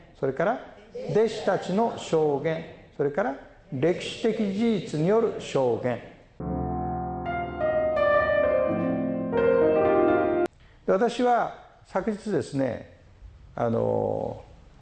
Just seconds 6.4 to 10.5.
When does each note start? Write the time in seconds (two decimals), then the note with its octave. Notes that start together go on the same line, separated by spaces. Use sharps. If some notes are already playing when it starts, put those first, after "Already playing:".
Already playing: D2 C3 F3 A3 C4
7.26 F5
7.61 D#5
7.96 D5
8.14 D#5
8.20 D5
8.43 C5
8.67 A2 F3 C4
9.32 A#4
9.37 C5
9.61 D#4
9.75 G4
9.85 F4
10.08 F4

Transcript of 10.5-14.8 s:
私は昨日ですねあの